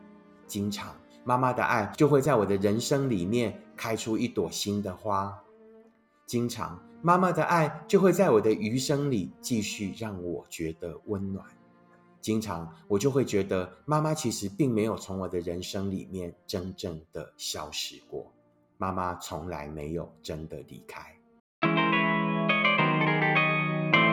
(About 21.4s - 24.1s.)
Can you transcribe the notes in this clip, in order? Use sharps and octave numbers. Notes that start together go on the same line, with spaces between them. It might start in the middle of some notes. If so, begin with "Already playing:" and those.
E3 G#3 C#4 E4
A#4 C5
B4 C#5
C#5 D#5
C5 D5
D#3 F#3 B3 A#4 C5
A4
G#4 A#4
G4 A4
C#5 D#5
A2 E3 A3 C4 C5 D5